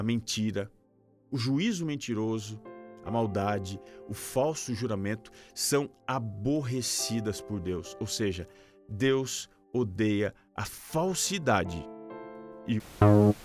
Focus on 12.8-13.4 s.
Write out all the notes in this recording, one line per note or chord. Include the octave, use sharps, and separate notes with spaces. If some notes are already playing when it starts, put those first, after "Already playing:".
G#2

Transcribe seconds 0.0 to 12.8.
mentira, o juízo mentiroso, a maldade, o falso juramento, são aborrecidas por Deus. Ou seja, Deus odeia a falsidade e